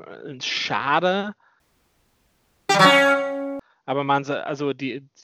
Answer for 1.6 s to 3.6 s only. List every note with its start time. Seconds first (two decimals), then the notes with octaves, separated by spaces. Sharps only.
2.69 G4
2.74 G3
2.79 F#3
2.84 C#4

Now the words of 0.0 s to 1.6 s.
Schade.